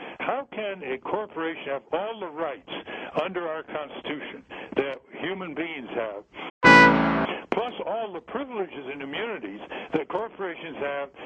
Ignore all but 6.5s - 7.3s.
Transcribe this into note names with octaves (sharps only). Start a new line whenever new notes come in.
C2 C3 E3 A3 C#4 B4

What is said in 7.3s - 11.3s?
plus all the privileges and immunities that corporations have